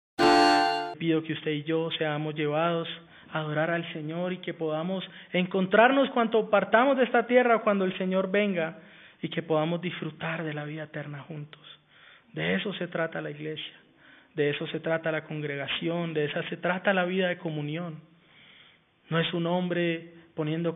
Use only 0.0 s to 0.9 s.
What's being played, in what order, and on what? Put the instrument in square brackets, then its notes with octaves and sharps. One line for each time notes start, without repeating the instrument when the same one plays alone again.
[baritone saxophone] D3 [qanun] F4 A4 [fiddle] F5 [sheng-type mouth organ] G5 F#6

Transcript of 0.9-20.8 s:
pido que usted y yo seamos llevados a adorar al Señor y que podamos encontrarnos cuando partamos de esta tierra, cuando el Señor venga, y que podamos disfrutar de la vida eterna juntos. De eso se trata la iglesia. De eso se trata la congregación, de esa se trata la vida de comunión. No es un hombre poniendo